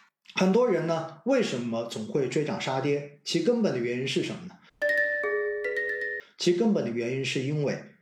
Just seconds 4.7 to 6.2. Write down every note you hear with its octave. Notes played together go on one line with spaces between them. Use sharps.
D5 A6
A#6
A6
G#4
B4 B6
A#6
A6
A#6